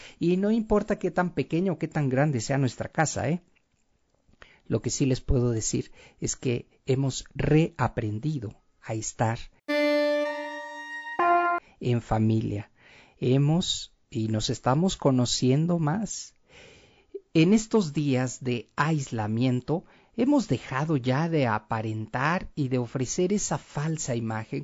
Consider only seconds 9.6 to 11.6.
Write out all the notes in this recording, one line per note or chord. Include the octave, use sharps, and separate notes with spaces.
D4
A#5
F4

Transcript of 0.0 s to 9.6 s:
Y no importa qué tan pequeño o qué tan grande sea nuestra casa, ¿eh? Lo que sí les puedo decir es que hemos reaprendido a estar